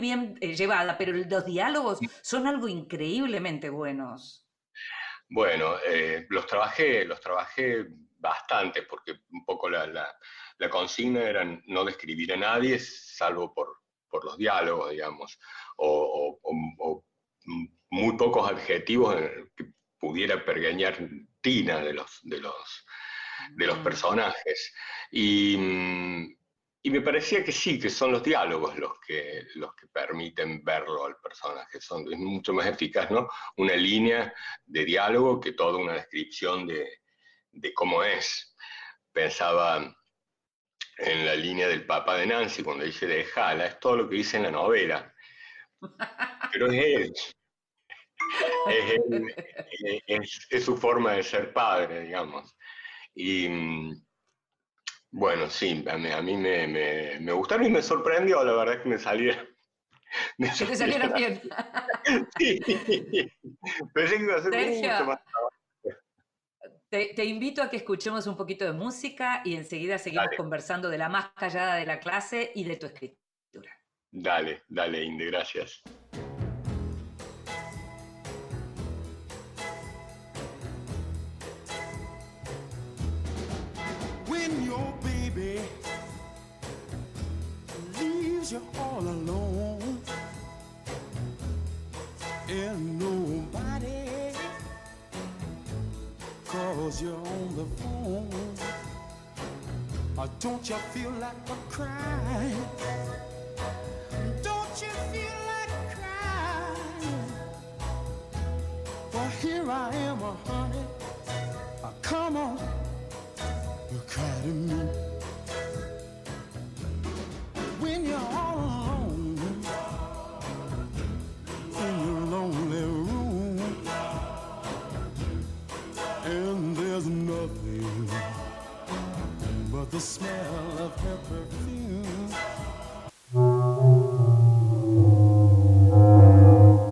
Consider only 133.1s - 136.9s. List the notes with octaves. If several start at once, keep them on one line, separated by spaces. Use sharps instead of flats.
B2
C3
B2
A#2
A2
A#2
A2
G2
G#2
G2
G#2
G2
G#2